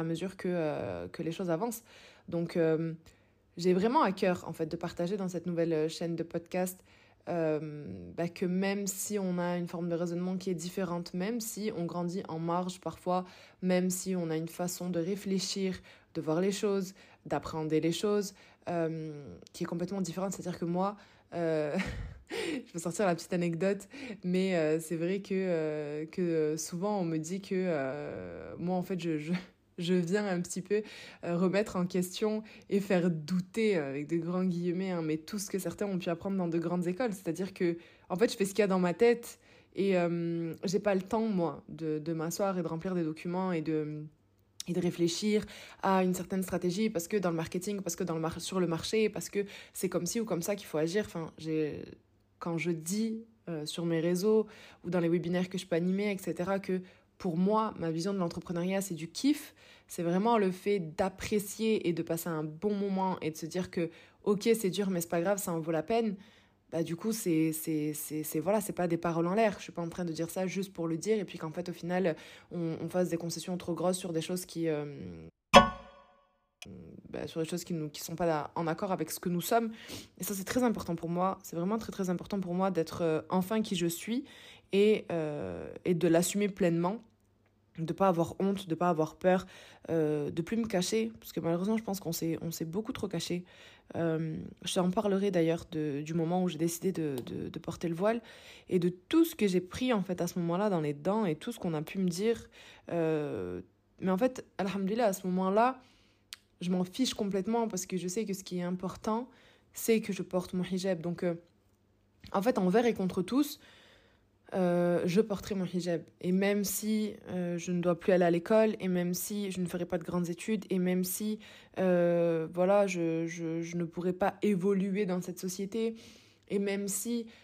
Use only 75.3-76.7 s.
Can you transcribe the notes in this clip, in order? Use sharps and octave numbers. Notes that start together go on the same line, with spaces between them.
C#5 F#5 A5 B5 C6 D6